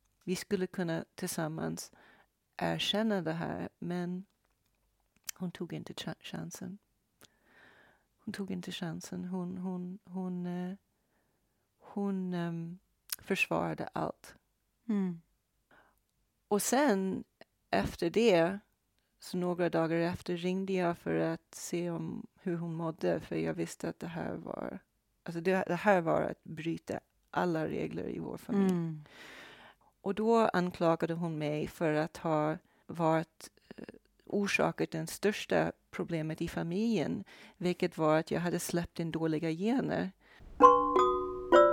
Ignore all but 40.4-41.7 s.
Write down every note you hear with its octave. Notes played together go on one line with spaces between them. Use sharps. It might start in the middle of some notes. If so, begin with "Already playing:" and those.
D4 B4 C6 C#6
F#4 D#6
F4 C5 D5 E6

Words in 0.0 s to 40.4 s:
vi skulle kunna tillsammans erkänna det här. Men hon tog inte ch chansen. Hon tog inte chansen. Hon, hon, hon, uh, hon um, försvarade allt. Mm. Och sen efter det, så några dagar efter, ringde jag för att se om hur hon mådde. För jag visste att det här var, alltså det, det här var att bryta alla regler i vår familj. Mm. Och då anklagade hon mig för att ha varit uh, orsakat det största problemet i familjen, vilket var att jag hade släppt in dåliga gener